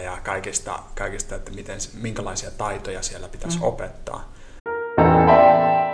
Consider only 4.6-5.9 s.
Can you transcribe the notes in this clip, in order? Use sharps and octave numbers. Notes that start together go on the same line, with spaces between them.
A#4
A1 E2 E3 A4 G5 A#5
D5 E5 G5 A5 B5 C6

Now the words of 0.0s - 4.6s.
ja kaikista, kaikista että miten, minkälaisia taitoja siellä pitäisi mm. opettaa.